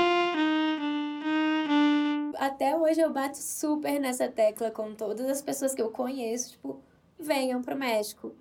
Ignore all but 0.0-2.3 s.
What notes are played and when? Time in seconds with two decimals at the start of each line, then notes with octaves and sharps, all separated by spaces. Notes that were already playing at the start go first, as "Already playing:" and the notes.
Already playing: F4
0.36 D#4
0.80 D4
1.24 D#4
1.68 D4